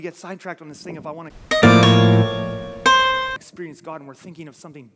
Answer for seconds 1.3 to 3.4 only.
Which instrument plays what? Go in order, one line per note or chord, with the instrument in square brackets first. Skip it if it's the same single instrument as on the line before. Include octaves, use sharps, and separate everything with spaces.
[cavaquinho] D#5
[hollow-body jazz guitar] A2 F3 A#3 [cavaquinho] D5
[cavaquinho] C#5
C5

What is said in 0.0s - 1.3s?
get sidetracked on this thing of I want to